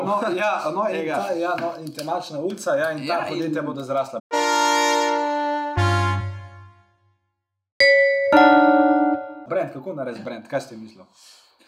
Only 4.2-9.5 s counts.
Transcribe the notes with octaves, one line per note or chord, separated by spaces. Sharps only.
D4 F4 A#4
G2 C#4 F4
C#5 B6
D4 D#4 F#5 F6